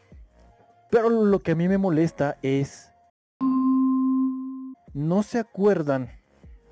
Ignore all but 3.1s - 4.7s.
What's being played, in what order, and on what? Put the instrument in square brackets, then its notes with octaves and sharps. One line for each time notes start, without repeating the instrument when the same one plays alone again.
[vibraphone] C4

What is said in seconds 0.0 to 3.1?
Pero lo que a mí me molesta es,